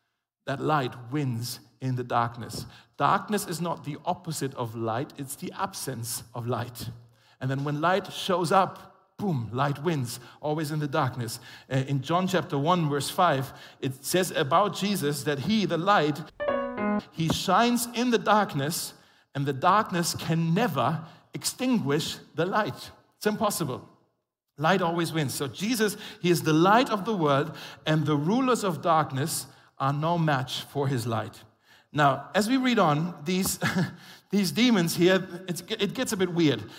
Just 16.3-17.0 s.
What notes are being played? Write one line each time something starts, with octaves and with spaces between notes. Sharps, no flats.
D5
B3 C#5
G#3